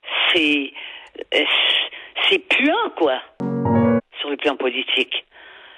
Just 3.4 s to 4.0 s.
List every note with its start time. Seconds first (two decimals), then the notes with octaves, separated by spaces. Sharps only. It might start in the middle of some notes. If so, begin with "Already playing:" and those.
Already playing: C#3 F#3 A#3
3.65 A#2 A#3 A#5
3.75 C#5
3.84 B4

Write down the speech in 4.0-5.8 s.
sur le plan politique.